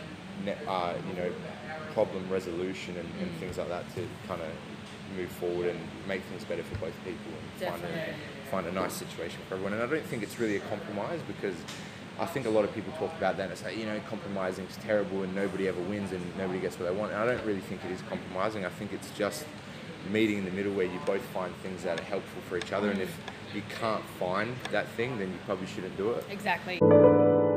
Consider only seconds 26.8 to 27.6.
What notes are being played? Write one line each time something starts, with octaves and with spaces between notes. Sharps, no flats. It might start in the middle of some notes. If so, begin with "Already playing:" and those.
Already playing: G#2 E3 A3 D4 A4 B4
D5
B4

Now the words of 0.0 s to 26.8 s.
uh, you know problem resolution and, and things like that to kind of move forward and make things better for both people and find a, find a nice situation for everyone. And I don't think it's really a compromise because I think a lot of people talk about that and say, you know, compromising is terrible and nobody ever wins and nobody gets what they want. And I don't really think it is compromising. I think it's just meeting in the middle where you both find things that are helpful for each other. And if you can't find that thing, then you probably shouldn't do it. Exactly.